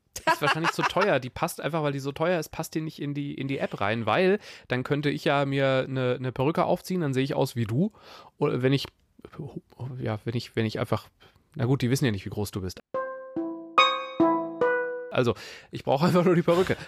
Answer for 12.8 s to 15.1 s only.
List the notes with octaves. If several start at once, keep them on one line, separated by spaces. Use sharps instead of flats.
C5
E4
C5 C#6 D#6
E4
B4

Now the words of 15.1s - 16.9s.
Also, ich brauche einfach nur die Perücke.